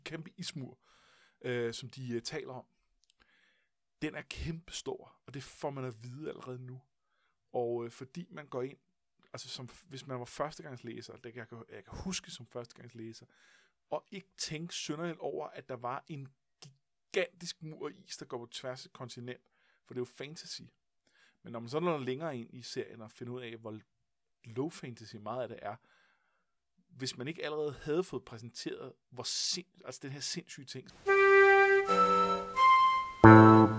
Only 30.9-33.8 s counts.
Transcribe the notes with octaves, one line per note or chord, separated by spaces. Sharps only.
G4
G2 F#3 E6
C6
A2 C3 E6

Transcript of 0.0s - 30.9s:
kæmpe ismur, øh, som de øh, taler om den er kæmpestor, og det får man at vide allerede nu. Og øh, fordi man går ind, altså som, hvis man var førstegangslæser, det kan jeg, kan- jeg kan huske som førstegangslæser, og ikke tænke synderligt over, at der var en gigantisk mur af is, der går på tværs af et kontinent, for det er jo fantasy. Men når man så når længere ind i serien og finder ud af, hvor low fantasy meget af det er, hvis man ikke allerede havde fået præsenteret hvor sind, altså den her sindssyge ting,